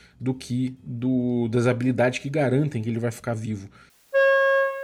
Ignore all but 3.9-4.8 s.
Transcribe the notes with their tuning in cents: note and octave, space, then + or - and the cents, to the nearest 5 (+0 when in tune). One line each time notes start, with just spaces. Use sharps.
C#5 -30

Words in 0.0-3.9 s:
do que do, das habilidades que garantem que ele vai ficar vivo.